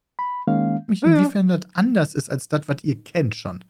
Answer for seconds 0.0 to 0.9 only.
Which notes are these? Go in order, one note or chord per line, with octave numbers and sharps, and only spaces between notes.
B5
D#3 G#3 A#3 C#4 F5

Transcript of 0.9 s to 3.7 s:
mich, Ja, ja. inwiefern das anders ist als das, was ihr kennt schon.